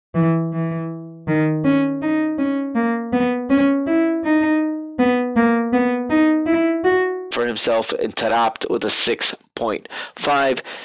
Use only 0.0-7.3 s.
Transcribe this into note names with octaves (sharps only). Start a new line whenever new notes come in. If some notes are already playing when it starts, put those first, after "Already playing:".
E3
E3
D#3
C#4
D#4
C#4
A#3
B3
C#4
E4
D#4
B3
A#3
B3
D#4
E4
F#4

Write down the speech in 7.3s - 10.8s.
for himself, and Taarabt with a 6.5.